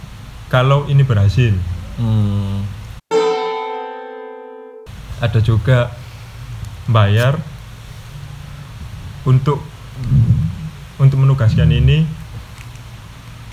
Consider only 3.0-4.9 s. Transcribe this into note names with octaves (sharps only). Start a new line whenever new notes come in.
B3 C4 A4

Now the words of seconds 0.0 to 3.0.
kalau ini berhasil Hmm,